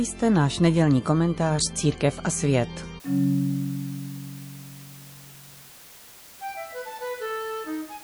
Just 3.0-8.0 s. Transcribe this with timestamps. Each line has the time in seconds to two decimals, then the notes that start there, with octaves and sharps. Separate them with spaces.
3.04 C#3 F#3 C#4
6.41 G5
6.56 E5
6.73 B4
6.85 A5
7.00 B4
7.20 A4
7.65 D#4
7.89 G#5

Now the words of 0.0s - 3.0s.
jste náš nedělní komentář Církev a svět.